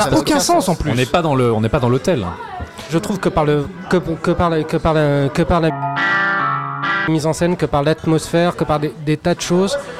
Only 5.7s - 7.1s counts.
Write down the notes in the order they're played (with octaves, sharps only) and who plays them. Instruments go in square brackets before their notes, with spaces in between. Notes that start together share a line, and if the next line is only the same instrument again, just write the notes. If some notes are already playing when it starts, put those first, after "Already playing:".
Already playing: [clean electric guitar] C#3 [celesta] F5 A5
[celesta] F5 A5
[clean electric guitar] E3 G3 C#4
[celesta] D6 F6
[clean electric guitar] C#3 [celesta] C#6 E6
[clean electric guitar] E3 G3 C#4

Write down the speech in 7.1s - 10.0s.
mise en scène, que par l'atmosphère, que par des, des tas de choses,